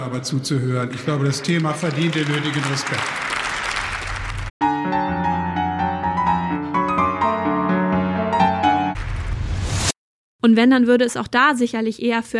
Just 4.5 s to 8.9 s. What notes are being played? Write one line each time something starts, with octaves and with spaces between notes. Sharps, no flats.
D3 G#5 A#5
F#3
G5 A5
F2
G#5 A#5
F2
D3 F#5 G#5
F#3 G5 A5
F2 G#5 A#5
B5
F2 G#5 A#5
D3
F#3 B5 C#6
D#6
F#2 C6 D6
A3 A#5 C6
D3
F#3
F#2
A3
A#5
F#2 G5 A5
D3 F#5 G#5